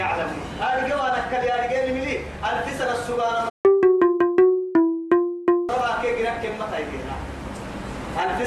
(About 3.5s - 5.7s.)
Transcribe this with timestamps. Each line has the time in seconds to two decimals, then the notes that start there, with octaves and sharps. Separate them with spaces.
3.65 G4
3.83 F#4
4.02 F4
4.20 F4
4.38 F#4
4.75 E4
5.12 F4
5.48 F4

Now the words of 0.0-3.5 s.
يعلمون. هذه جوانا كلي هذه قال لي ألف سنة السجانة